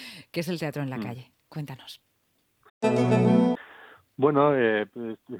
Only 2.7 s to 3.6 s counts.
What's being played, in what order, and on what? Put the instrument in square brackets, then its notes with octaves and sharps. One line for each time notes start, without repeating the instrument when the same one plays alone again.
[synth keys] B2 [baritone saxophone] A3
[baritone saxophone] B3
[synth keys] F#3
[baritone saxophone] A3
[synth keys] A3 [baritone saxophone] B3